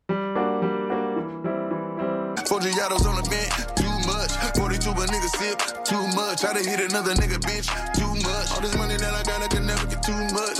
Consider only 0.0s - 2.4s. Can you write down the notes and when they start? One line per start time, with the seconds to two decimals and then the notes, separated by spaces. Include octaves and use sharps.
0.09 G3
0.35 A#3 D4 F#4
0.62 G3
0.90 A#3 D4 F#4
1.16 E3
1.44 G3 C4 E4
1.71 E3
1.97 G3 C4 E4